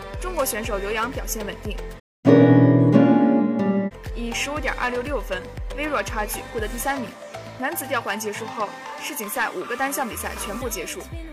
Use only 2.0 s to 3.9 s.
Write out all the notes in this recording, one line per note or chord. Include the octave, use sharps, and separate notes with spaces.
B2 E3 C#4 D4 G#4 A#4
G#3 A#3 C#4 D4 F4
G3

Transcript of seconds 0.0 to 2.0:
中国选手刘洋表现稳定。